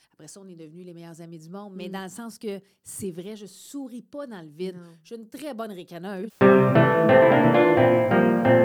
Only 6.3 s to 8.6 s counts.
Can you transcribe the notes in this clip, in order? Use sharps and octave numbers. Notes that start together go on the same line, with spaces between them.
C3 G3
E3 A3
C3 A3 C4
E4
A#3 D4
E3
D4 F4
A#2 C4 E4
F3 G3 A#3
A#2 A3 C4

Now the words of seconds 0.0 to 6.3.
Après ça, on est devenus les meilleurs amis du monde. Mais Mm. dans le sens que c'est vrai, je souris pas dans le vide. Non. Je suis une très bonne ricaneuse.